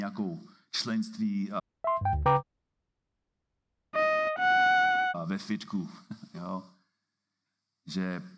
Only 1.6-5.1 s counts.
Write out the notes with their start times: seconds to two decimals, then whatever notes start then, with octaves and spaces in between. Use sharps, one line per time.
1.84 E5 C6
2.01 G2 G5
2.13 D2
2.26 C#3 B4 G5 A#5 D6
3.95 D#5
4.39 F#5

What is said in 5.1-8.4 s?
ve fitku. Jo? Že